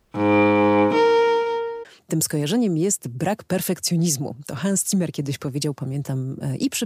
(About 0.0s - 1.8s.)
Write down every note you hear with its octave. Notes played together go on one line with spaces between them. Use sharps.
G#2
A#4